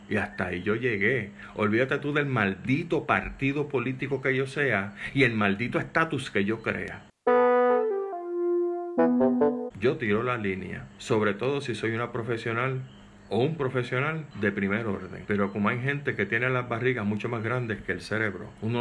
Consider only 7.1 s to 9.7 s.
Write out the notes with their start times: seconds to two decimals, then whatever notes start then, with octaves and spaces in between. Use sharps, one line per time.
7.26 B3 A4
7.48 B4
7.70 A4
7.91 G4
8.12 F4
8.97 E3 B3
9.20 C3
9.40 D3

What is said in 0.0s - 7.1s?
Y hasta ahí yo llegué. Olvídate tú del maldito partido político que yo sea y el maldito estatus que yo crea.